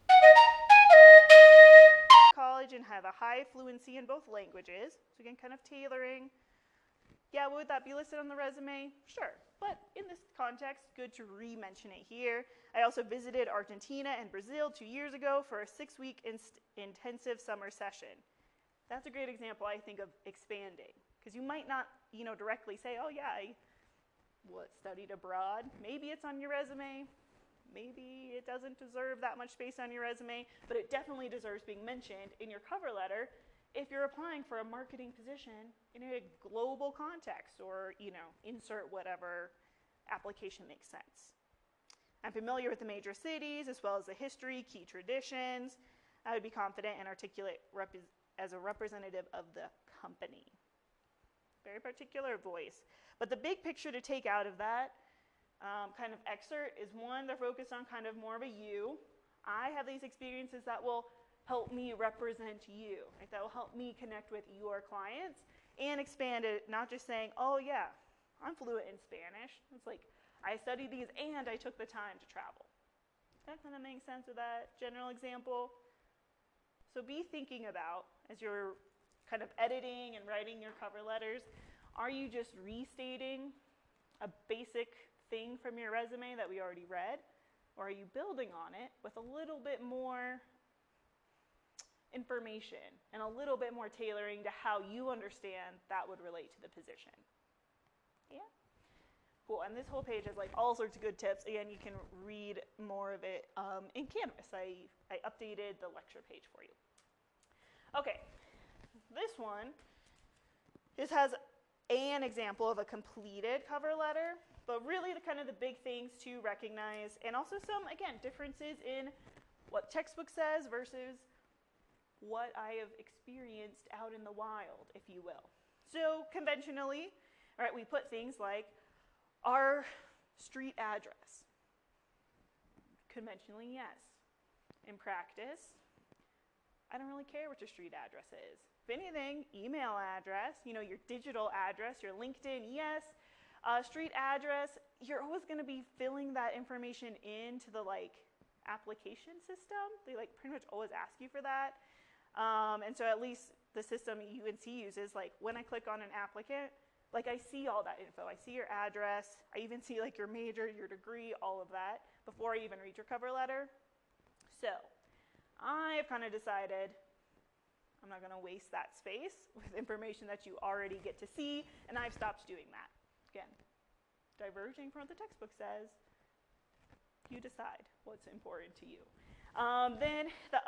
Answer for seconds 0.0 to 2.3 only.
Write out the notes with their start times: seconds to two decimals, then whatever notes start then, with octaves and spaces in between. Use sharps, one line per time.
0.09 F#5
0.22 D#5
0.36 A#5
0.70 G#5
0.90 F5
0.93 D#5
1.30 D#5
2.10 C6
2.14 A#5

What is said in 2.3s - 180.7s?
college and have a high fluency in both languages. So, again, kind of tailoring. Yeah, would that be listed on the resume? Sure but in this context, good to re-mention it here. I also visited Argentina and Brazil two years ago for a six-week intensive summer session. That's a great example, I think, of expanding, because you might not, you know, directly say, "Oh yeah, I what studied abroad." Maybe it's on your resume. Maybe it doesn't deserve that much space on your resume, but it definitely deserves being mentioned in your cover letter if you're applying for a marketing position in a global context or, you know, insert whatever application makes sense. I'm familiar with the major cities as well as the history, key traditions. I would be confident and articulate as a representative of the company. Very particular voice. But the big picture to take out of that um, kind of excerpt is one, they're focused on kind of more of a you. I have these experiences that will help me represent you. Right? That will help me connect with your clients and expand it, not just saying, oh, yeah, I'm fluent in Spanish. It's like, I studied these and I took the time to travel. That kind of makes sense with that general example. So be thinking about, as you're kind of editing and writing your cover letters, are you just restating a basic thing from your resume that we already read? Or are you building on it with a little bit more information and a little bit more tailoring to how you understand that would relate to the position. Yeah? Cool. And this whole page has like all sorts of good tips. Again, you can read more of it um, in Canvas. I, I updated the lecture page for you. Okay, this one, this has an example of a completed cover letter, but really the kind of the big things to recognize and also some, again, differences in what textbook says versus what I have experienced out in the wild, if you will. So conventionally, right, we put things like our street address. Conventionally, yes. In practice, I don't really care what your street address is. If anything, email address, you know, your digital address, your LinkedIn, yes. Uh, street address, you're always going to be filling that information into the like application system. They like pretty much always ask you for that. Um, and so at least the system UNC uses, like when I click on an applicant, like I see all that info. I see your address. I even see like your major, your degree, all of that before I even read your cover letter. So I've kind of decided I'm not going to waste that space with information that you already get to see, and I've stopped doing that. Again, diverging from what the textbook says. You decide what's important to you. Um, then the